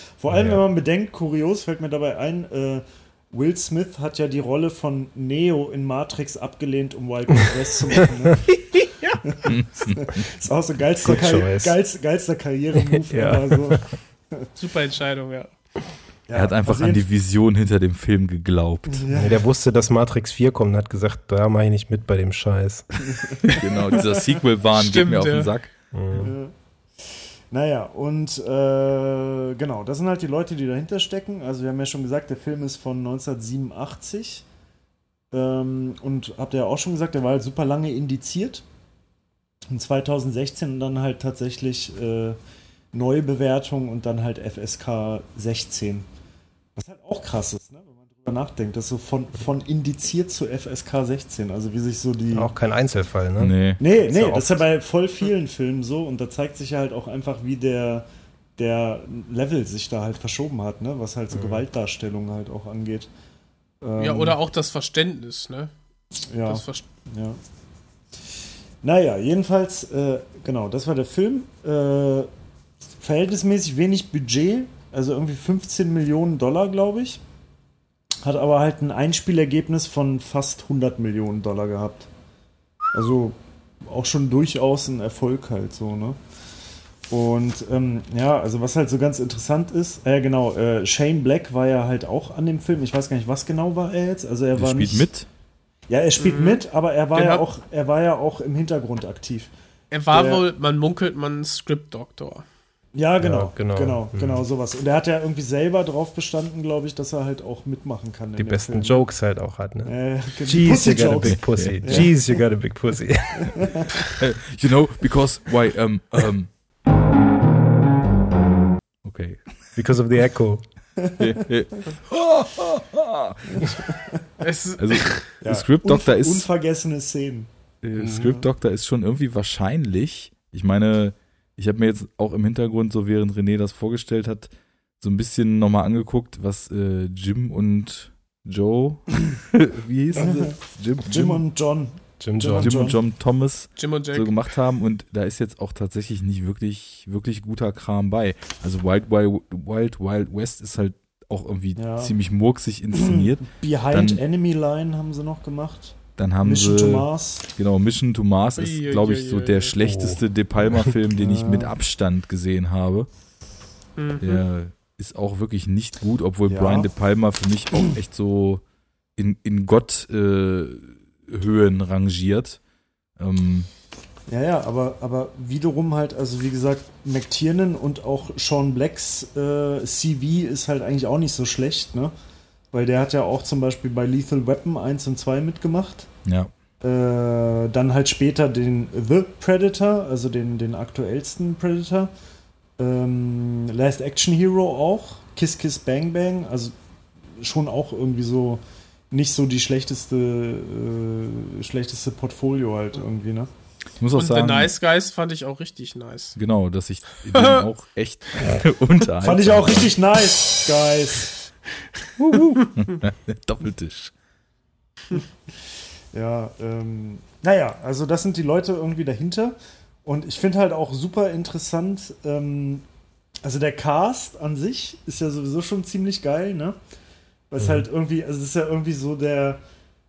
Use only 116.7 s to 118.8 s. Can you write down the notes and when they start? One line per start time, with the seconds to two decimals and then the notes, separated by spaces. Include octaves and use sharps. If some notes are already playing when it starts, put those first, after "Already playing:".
116.87 A#1 G#2 D#3 C4
117.12 G#3 C4 C#4
117.42 A#2 D#3 C4
117.82 C#3
118.03 G#1 G2
118.31 F2 F#3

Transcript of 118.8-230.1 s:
okay. Because of the echo. Es, Also, Ja, Script Doctor unver- ist, Unvergessene Szenen. äh, Script Doctor ist schon irgendwie wahrscheinlich. Ich meine, ich habe mir jetzt auch im Hintergrund, so während René das vorgestellt hat, so ein bisschen nochmal angeguckt, was äh, Jim und Joe, wie hießen sie? Jim, Jim und John. Jim Jim John. Jim und John. Thomas Jim und Jack. so gemacht haben und da ist jetzt auch tatsächlich nicht wirklich, wirklich guter Kram bei. Also Wild Wild, Wild, Wild West ist halt auch irgendwie Ja. ziemlich murksig inszeniert. Behind Dann- Enemy Line haben sie noch gemacht. Dann haben Mission sie, to Mars. genau, Mission to Mars ist, glaube ich, so der schlechteste De Palma-Film, den ich mit Abstand gesehen habe. Mhm. Der ist auch wirklich nicht gut, obwohl Ja. Brian De Palma für mich auch echt so in, in Gott äh, Höhen rangiert. Ähm, Ja, ja, aber, aber wiederum halt, also wie gesagt, McTiernan und auch Sean Blacks äh, CV ist halt eigentlich auch nicht so schlecht, ne? Weil der hat ja auch zum Beispiel bei Lethal Weapon 1 und 2 mitgemacht. ja, Äh, dann halt später den The Predator, also den, den aktuellsten Predator. Ähm, Last Action Hero auch. Kiss Kiss Bang Bang. Also schon auch irgendwie so nicht so die schlechteste, äh, schlechteste Portfolio halt irgendwie, ne? ich muss auch Und The sagen, Nice Guys fand ich auch richtig nice. genau, dass ich den auch echt unter Fand ich auch richtig nice, guys. Doppeltisch. Ja, ähm, naja, also das sind die Leute irgendwie dahinter. Und ich finde halt auch super interessant, ähm, also der Cast an sich ist ja sowieso schon ziemlich geil, ne? Weil es halt irgendwie, also es ist ja irgendwie so der,